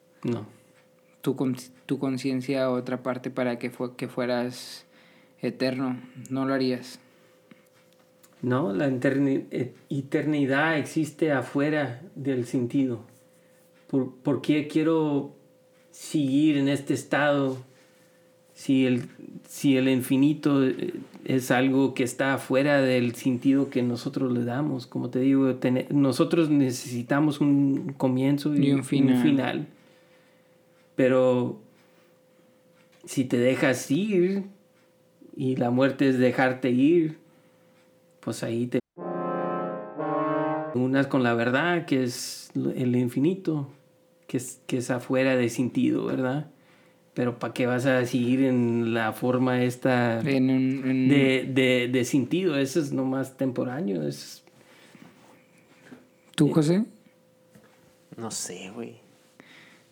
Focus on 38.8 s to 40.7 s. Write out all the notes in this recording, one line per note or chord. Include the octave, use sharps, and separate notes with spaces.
D3 F3 F#3 G#3 C4
D3 D#3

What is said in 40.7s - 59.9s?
unas con la verdad, que es el infinito, que es, que es afuera de sentido, ¿verdad? Pero ¿para qué vas a seguir en la forma esta En un- en- de, de, de sentido? Eso es nomás temporáneo. Es, ¿Tú, José? No sé, güey.